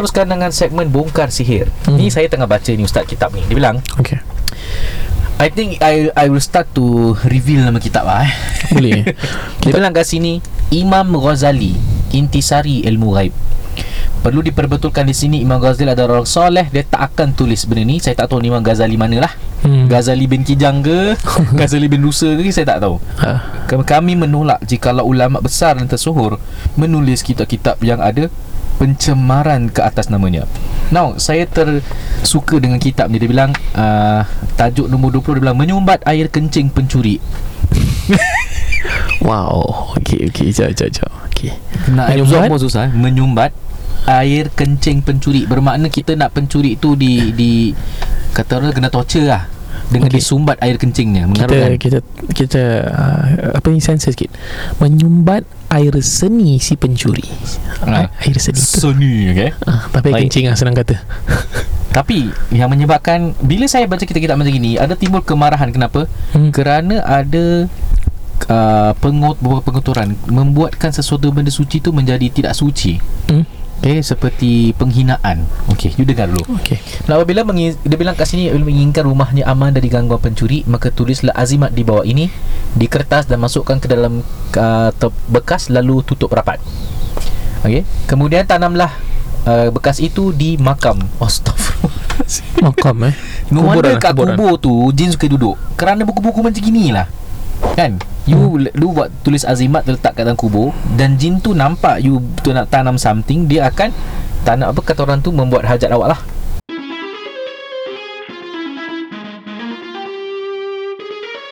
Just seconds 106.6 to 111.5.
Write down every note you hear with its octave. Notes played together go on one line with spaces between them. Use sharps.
E4
C#4
E4
G4
G#4
C#5
C5
C#5
C5
G4
G#4
F4
F4
E4
C#4
E4
E4
G#3
G#3
G#3
A#3
F4
F4
G4
G4
G#4
G#4
A#4
C#5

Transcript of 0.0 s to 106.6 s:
teruskan dengan segmen bongkar sihir. Hmm. Ni saya tengah baca ni ustaz kitab ni. Dia bilang, Okay I think I I will start to reveal nama kitab lah eh. Boleh Dia bilang kat sini Imam Ghazali Intisari Ilmu Ghaib Perlu diperbetulkan di sini Imam Ghazali adalah orang soleh Dia tak akan tulis benda ni. Saya tak tahu Imam Ghazali mana lah Hmm. Ghazali bin Kijang ke? Ghazali bin Rusa ke? Saya tak tahu. Ah. Kami- menolak Jikalau ulama besar dan tersohor Menulis kitab-kitab yang ada Pencemaran ke atas namanya. Now Saya tersuka dengan kitab ni. Dia bilang uh, Tajuk nombor 20 Dia bilang Menyumbat air kencing pencuri. Wow. Okay okay. Jom jom jom Okay. Nak Menyumbat? absorb pun susah eh. Menyumbat Air kencing pencuri Bermakna kita nak pencuri tu di di Kata orang kena torture lah Dengan Okey. okay. disumbat air kencingnya kita kita kita uh, apa ni sensor sikit menyumbat air seni si pencuri Ah. air seni tu Sony okay ah, tapi Baik. kencing lah senang kata Tapi yang menyebabkan Bila saya baca kitab-kitab macam gini Ada timbul kemarahan Kenapa? Hmm. Kerana ada uh, pengut, beberapa penguturan Membuatkan sesuatu benda suci tu Menjadi tidak suci hmm? Okay, seperti penghinaan Okay, you dengar dulu okay Nah, apabila mengi- dia bilang kat sini apabila menginginkan rumahnya aman dari gangguan pencuri, maka tulislah azimat di bawah ini di kertas dan masukkan ke dalam uh, bekas lalu tutup rapat. Okey. Kemudian tanamlah uh, bekas itu di makam. Astagfirullah. makam eh No Kuburan wonder lah, kat kuburan. kubur tu jin suka duduk. Kerana buku-buku macam gini lah. Kan? You hmm. lu buat tulis azimat letak kat dalam kubur dan jin tu nampak you tu nak tanam something dia akan tanam apa kata orang tu membuat hajat awak lah.